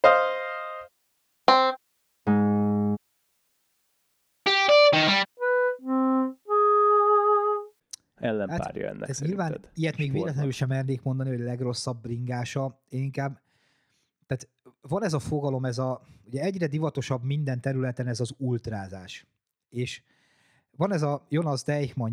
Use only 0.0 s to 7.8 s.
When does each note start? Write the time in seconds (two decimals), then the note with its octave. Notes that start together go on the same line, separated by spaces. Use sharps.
0.04 C5 D#5 F5
1.48 C4
2.27 G#2
4.46 G4
4.69 D5
4.93 D#3
5.07 G3
5.40 B4
5.81 C4
6.48 G#4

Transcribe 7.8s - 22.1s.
ellenpárja hát, ennek ez nyilván ilyet még véletlenül sem mernék mondani, hogy a legrosszabb bringása. Én inkább van ez a fogalom, ez a, ugye egyre divatosabb minden területen ez az ultrázás. És van ez a Jonas Deichmann